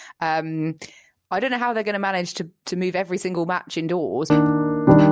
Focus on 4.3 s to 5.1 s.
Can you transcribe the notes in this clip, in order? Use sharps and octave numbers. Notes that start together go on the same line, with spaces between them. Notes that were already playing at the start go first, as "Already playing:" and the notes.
Already playing: D#3 A#3 D4
D#3 G3 D4